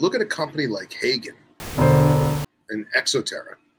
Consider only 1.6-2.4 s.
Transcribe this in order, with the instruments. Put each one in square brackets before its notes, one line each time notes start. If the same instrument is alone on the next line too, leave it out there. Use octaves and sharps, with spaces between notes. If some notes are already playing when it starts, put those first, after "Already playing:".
[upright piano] E1 C5 [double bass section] D3